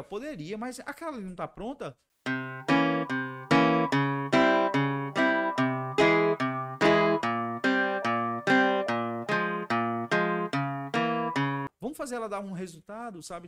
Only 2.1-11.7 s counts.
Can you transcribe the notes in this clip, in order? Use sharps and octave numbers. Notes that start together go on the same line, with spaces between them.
C3
E3 A#3 C#4
C3
E3 A#3 C#4
C#3
G3 C4 E4
C#3
G3 C4 E4
C3
E3 G#3 E4 G#4
C3
E3 G#3 E4 G#4
A#2
G3 C4
A#2
G3 C4
A#2
F3 G#3
A#2
F3 G#3
C#3
E3 A#3
C#3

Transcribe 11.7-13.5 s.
Vamos fazer ela dar um resultado, sabe?